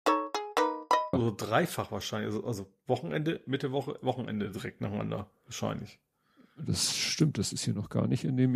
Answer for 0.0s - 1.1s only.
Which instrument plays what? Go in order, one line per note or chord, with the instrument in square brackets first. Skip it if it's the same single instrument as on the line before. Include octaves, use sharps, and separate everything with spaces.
[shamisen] D#4 A4 C#5
G#4
A#3 D#4 B4
D#5 B5